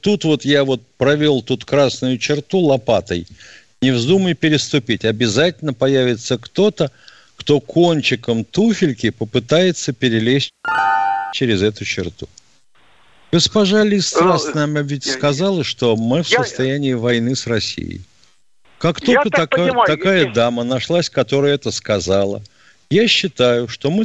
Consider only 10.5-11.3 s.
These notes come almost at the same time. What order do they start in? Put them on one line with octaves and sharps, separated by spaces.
F6 A5 D#6 F#6 G5